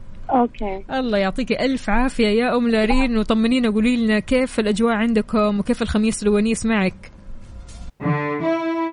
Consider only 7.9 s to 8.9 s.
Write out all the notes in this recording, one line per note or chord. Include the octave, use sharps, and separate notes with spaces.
D3
E4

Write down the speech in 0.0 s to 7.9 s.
okay. الله يعطيك ألف عافية يا أم لارين. وطمنينا قولي لنا كيف الأجواء عندكم وكيف الخميس الونيس معك؟